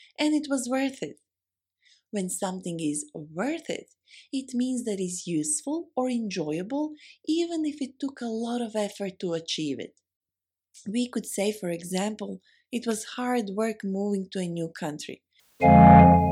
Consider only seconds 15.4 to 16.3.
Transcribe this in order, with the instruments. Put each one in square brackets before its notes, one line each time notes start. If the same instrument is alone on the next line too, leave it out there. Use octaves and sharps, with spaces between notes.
[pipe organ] F2 D3 F3 G#3 F5 G#5